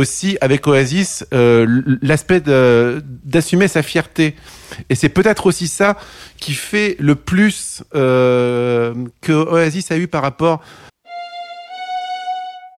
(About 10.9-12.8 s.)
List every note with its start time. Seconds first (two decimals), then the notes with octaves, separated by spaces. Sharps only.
11.08 F5
11.71 F#5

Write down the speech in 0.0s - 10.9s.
aussi avec Oasis euh, l'aspect d'assumer sa fierté. Et c'est peut-être aussi ça qui fait le plus euh, que Oasis a eu par rapport